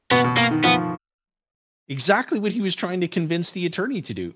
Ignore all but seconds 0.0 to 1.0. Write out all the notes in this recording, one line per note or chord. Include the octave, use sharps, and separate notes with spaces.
B2 B3
B2
A#3
D#3
F3 B3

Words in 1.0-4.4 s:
Exactly what he was trying to convince the attorney to do.